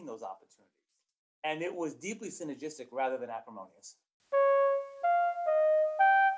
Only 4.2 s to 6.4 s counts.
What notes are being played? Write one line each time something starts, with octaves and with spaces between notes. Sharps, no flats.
C#5
F5
D#5
G5